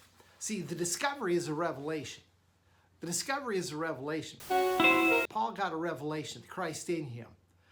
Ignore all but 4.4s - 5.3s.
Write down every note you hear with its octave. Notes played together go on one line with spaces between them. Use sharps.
C#4 F#4
E4 F#4 C5
A#4